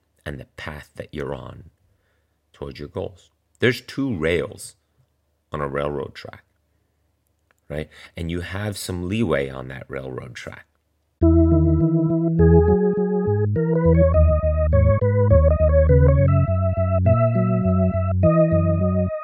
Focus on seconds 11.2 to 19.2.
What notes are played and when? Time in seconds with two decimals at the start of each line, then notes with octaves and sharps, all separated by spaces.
11.21 E2 E4
11.52 D#3
11.81 E3
12.10 E3
12.39 E2 G#4
12.68 F#3
12.97 F#3
13.27 G#2
13.56 E3 A#4
13.75 B4
13.85 E2
13.95 C#5
14.14 D#2 D#5
14.43 D#2
14.72 G#2 C#5
15.01 G#2 B4
15.30 D#2 C#5
15.50 D#5
15.60 D#2
15.69 C#5
15.89 C#3 B4
16.08 C#5
16.19 F#2
16.28 E5
16.48 F#2
16.77 F#2
17.05 A#2 E5
17.35 F#3
17.65 F#2
17.94 F#2
18.23 E3 D#5
18.52 F#2
18.81 F#3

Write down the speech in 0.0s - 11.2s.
and the path that you're on towards your goals. There's two rails on a railroad track, right? And you have some leeway on that railroad track